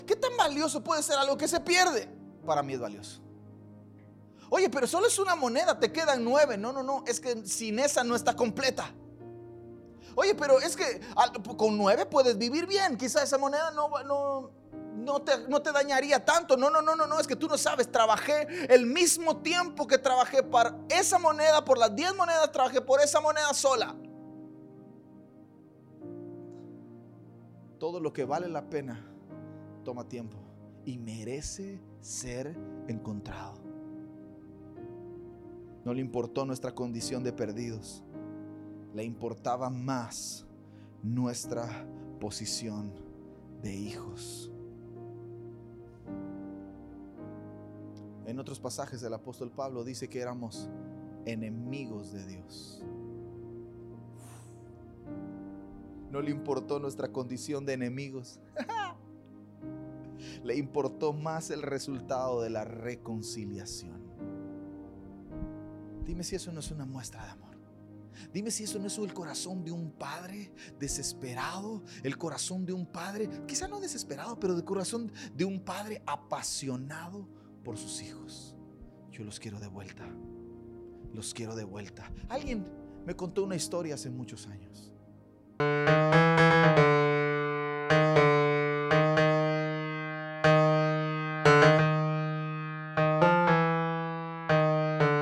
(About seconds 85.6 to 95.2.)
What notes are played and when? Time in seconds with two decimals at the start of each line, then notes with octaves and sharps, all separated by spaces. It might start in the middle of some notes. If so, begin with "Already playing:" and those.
Already playing: D3
85.87 D#3
86.12 E3
86.37 E3
86.51 E3
86.63 D#3
86.77 D3
87.90 D#3
88.16 D3
88.91 D#3
89.17 D#3
90.44 D#3
91.45 D3
91.62 D#3
91.79 D#3
92.97 D#3
93.22 F3
93.47 E3
94.49 D#3
95.00 D3